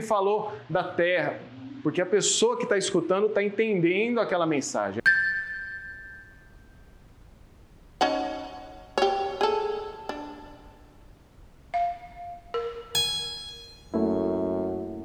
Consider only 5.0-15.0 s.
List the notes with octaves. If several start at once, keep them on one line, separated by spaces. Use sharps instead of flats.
G6 A6
C#4 D#4 F#5
G4 C#5
G#4 A4
D4
F5
A#4
G#5
F#2 A3 A#3 E4